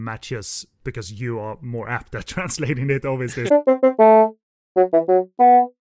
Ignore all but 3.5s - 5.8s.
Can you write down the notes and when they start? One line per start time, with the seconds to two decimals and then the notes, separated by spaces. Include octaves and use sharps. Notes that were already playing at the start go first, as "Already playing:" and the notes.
3.51 D4
3.67 C4
3.83 C4
3.99 A3
4.76 F#3
4.93 E3
5.08 F#3
5.40 B3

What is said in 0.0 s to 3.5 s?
matches because you are more apt at translating it, obviously.